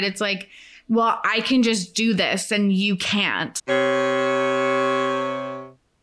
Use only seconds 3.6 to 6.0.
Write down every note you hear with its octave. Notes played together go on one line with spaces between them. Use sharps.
C3 C#5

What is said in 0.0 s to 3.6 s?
It's like well, I can just do this and you can't.